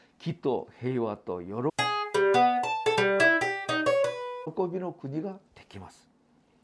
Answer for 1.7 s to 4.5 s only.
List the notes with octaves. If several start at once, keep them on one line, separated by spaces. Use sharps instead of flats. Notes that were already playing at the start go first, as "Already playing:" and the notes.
G#4
G3
B3
A5
A4
G3
E4
G4
D#4
C#5
B4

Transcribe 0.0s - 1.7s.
木と平和と喜